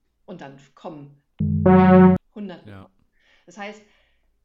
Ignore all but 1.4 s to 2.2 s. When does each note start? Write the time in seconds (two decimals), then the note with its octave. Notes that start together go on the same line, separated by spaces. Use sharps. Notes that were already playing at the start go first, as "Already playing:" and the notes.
Already playing: F#2 D#3 G#3
1.66 F#3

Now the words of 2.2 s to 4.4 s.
Hunderte. Ja. Das heißt,